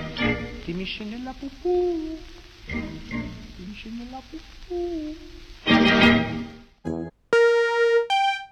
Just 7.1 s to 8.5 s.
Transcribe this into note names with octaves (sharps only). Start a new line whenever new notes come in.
A#4
G5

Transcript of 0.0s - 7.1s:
Timichine la poupou. Timichine la poupou.